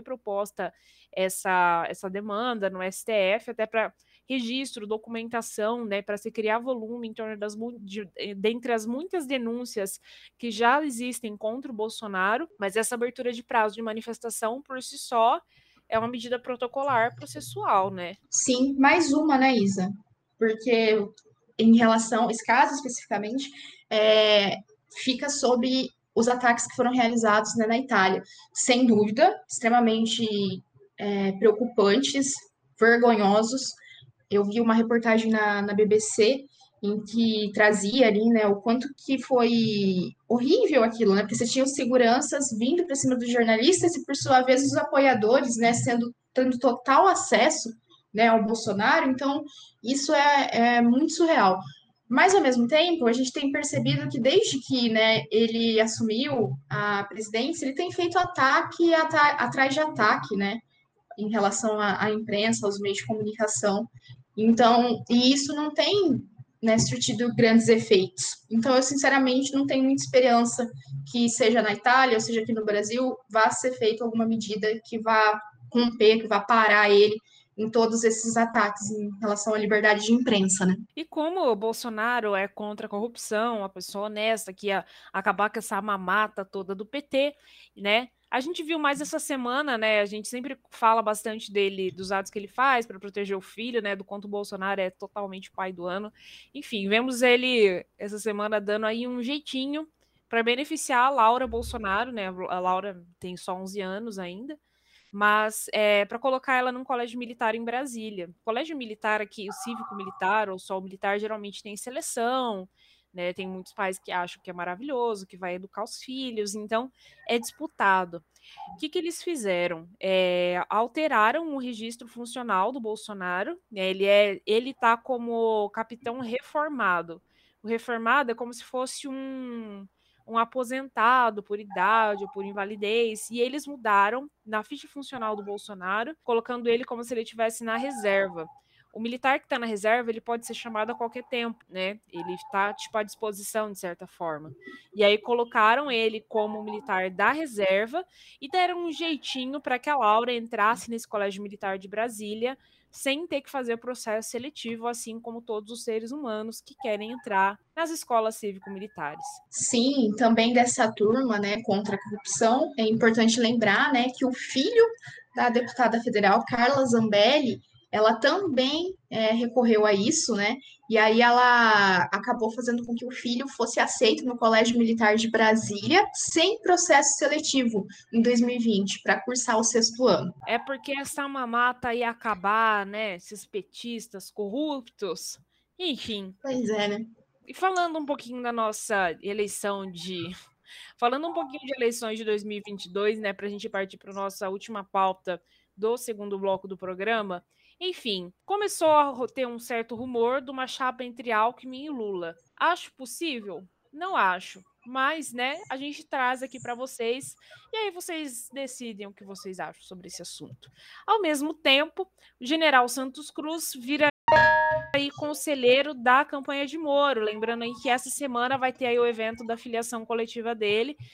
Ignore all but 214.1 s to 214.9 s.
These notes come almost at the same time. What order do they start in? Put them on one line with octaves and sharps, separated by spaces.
A#5 D#5 G#6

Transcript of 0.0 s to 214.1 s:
proposta essa, essa demanda no STF, até para registro, documentação, né, para se criar volume em torno das de, dentre as muitas denúncias que já existem contra o Bolsonaro, mas essa abertura de prazo de manifestação por si só é uma medida protocolar processual, né? Sim, mais uma, né, Isa? Porque em relação a esse caso especificamente, é, fica sobre os ataques que foram realizados né, na Itália. Sem dúvida, extremamente é, preocupantes, vergonhosos. Eu vi uma reportagem na, na BBC em que trazia ali, né, o quanto que foi horrível aquilo, né, porque você tinha os seguranças vindo para cima dos jornalistas e, por sua vez, os apoiadores, né, sendo, tendo total acesso, né, ao Bolsonaro, então, isso é, é muito surreal. Mas, ao mesmo tempo, a gente tem percebido que desde que né, ele assumiu a presidência, ele tem feito ataque atrás de ataque, né? Em relação à, à, imprensa, aos meios de comunicação. Então, e isso não tem né, surtido grandes efeitos. Então, eu, sinceramente, não tenho muita esperança que, seja na Itália, ou seja aqui no Brasil, vá ser feita alguma medida que vá romper, que vá parar ele em todos esses ataques em relação à liberdade de imprensa, né? E como o Bolsonaro é contra a corrupção, uma pessoa honesta que ia acabar com essa mamata toda do PT, né? A gente viu mais essa semana, né? A gente sempre fala bastante dele, dos atos que ele faz para proteger o filho, né? Do quanto o Bolsonaro é totalmente pai do ano. Enfim, vemos ele essa semana dando aí um jeitinho para beneficiar a Laura Bolsonaro, né? A Laura tem só 11 anos ainda mas é, para colocar ela num colégio militar em Brasília. Colégio militar aqui, o cívico militar ou só o militar, geralmente tem seleção, né? Tem muitos pais que acham que é maravilhoso, que vai educar os filhos, então é disputado. O que, que eles fizeram? É, alteraram o registro funcional do Bolsonaro. Né? Ele é, ele está como capitão reformado. O reformado é como se fosse um um aposentado por idade ou por invalidez, e eles mudaram na ficha funcional do Bolsonaro, colocando ele como se ele estivesse na reserva. O militar que está na reserva, ele pode ser chamado a qualquer tempo, né? Ele está, tipo, à disposição, de certa forma. E aí colocaram ele como militar da reserva e deram um jeitinho para que a Laura entrasse nesse colégio militar de Brasília sem ter que fazer processo seletivo, assim como todos os seres humanos que querem entrar nas escolas cívico-militares. Sim, também dessa turma, né, contra a corrupção, é importante lembrar, né, que o filho da deputada federal Carla Zambelli ela também é, recorreu a isso, né? E aí ela acabou fazendo com que o filho fosse aceito no Colégio Militar de Brasília sem processo seletivo em 2020 para cursar o sexto ano. É porque essa mamata ia acabar, né? Esses petistas corruptos, enfim. Pois é, né? E falando um pouquinho da nossa eleição de Falando um pouquinho de eleições de 2022, né, para a gente partir para nossa última pauta do segundo bloco do programa, enfim, começou a ter um certo rumor de uma chapa entre Alckmin e Lula. Acho possível? Não acho. Mas, né, a gente traz aqui para vocês e aí vocês decidem o que vocês acham sobre esse assunto. Ao mesmo tempo, o general Santos Cruz vira